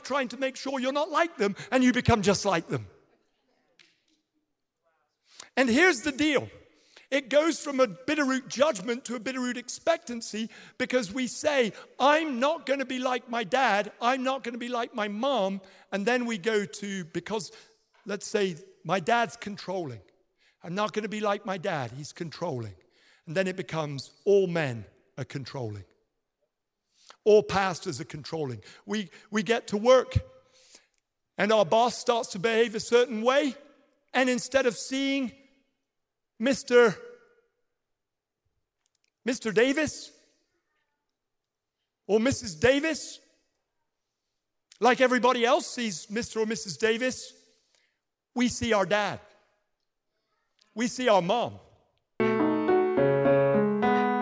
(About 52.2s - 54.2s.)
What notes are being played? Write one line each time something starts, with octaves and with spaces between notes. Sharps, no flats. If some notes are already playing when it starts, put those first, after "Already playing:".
Already playing: B2 A3
D#4
F#4
C#3
C#3
G#3
G#3 B3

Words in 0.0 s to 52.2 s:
trying to make sure you're not like them and you become just like them. And here's the deal it goes from a bitterroot judgment to a bitterroot expectancy because we say, I'm not going to be like my dad, I'm not going to be like my mom. And then we go to, because let's say my dad's controlling. I'm not going to be like my dad, he's controlling. And then it becomes all men are controlling. All pastors are controlling. We, we get to work and our boss starts to behave a certain way. And instead of seeing Mr. Mr. Davis or Mrs. Davis, like everybody else sees Mr. or Mrs. Davis, we see our dad. We see our mom.